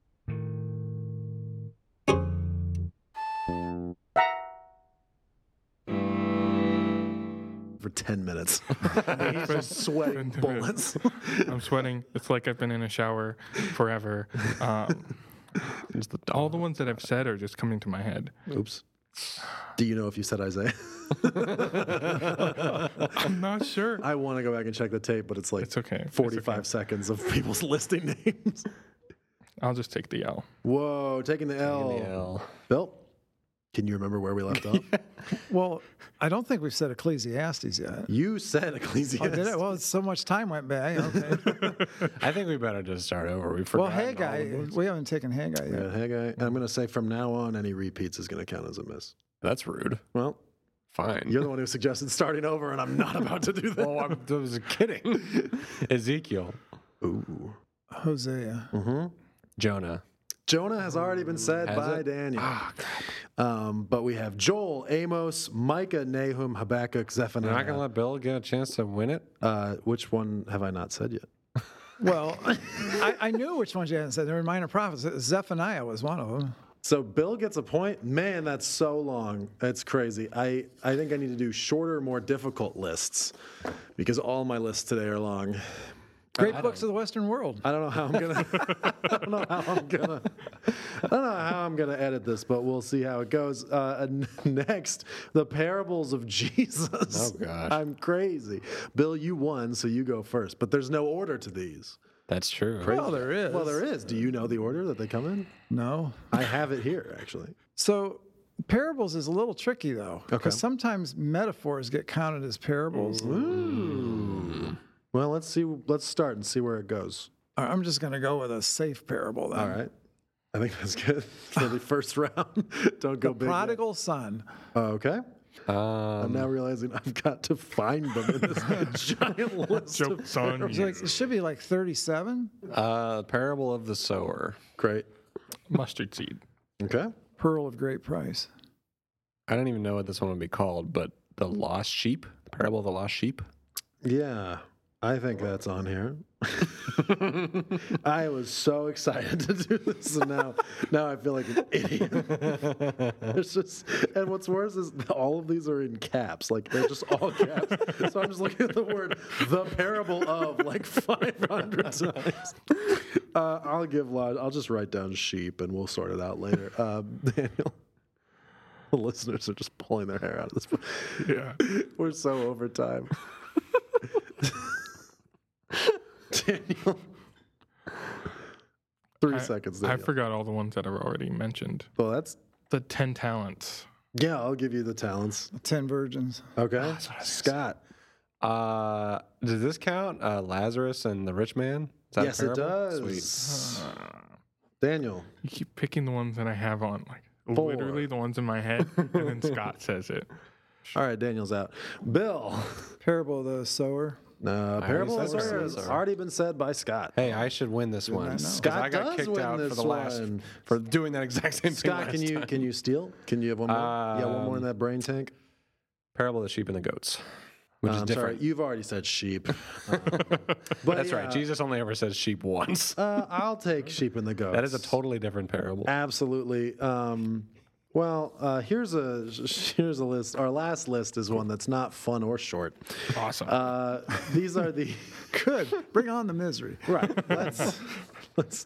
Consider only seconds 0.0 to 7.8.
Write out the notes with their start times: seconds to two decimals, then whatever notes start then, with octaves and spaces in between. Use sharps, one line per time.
0.28 A2 D#3
2.08 F2 D3 C#4 G#4 C5
3.16 A5
3.48 F2
4.16 E5 F#5 A#5
5.87 G2 E3 A3